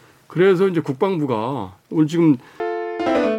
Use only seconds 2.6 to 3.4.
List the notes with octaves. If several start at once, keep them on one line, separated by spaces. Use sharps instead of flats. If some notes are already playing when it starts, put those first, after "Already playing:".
Already playing: F4 A4
F4
C4 E4
B3 D4
A3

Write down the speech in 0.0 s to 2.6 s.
그래서 이제 국방부가 오늘 지금